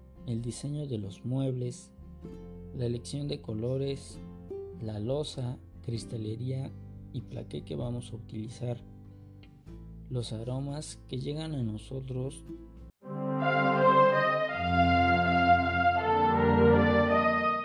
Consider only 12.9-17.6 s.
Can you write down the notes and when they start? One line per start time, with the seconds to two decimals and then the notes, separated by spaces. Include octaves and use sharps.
13.05 D3 G3 C4
13.42 F5
13.79 C5
14.16 D#5
14.52 F2 C3 F3 F5
15.27 F5
15.64 F5
16.00 F2 D3 G3 A#3 D4 A4
16.37 A#4
16.74 D5
17.11 D#5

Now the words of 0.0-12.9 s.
el diseño de los muebles, la elección de colores, la losa, cristalería y plaqué que vamos a utilizar, los aromas que llegan a nosotros